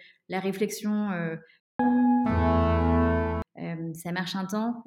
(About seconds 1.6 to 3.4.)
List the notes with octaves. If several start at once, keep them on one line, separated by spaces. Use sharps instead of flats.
B3 G#5
E2 A3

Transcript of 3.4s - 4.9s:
ça marche un temps.